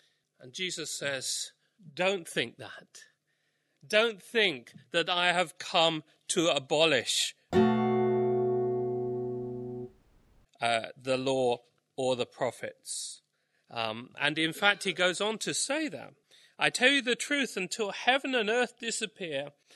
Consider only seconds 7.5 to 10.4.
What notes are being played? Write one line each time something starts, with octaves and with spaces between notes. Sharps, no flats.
B2 A3 F#4 F5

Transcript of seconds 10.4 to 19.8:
uh, the law or the prophets. Um, and in fact, he goes on to say that. I tell you the truth, until heaven and earth disappear,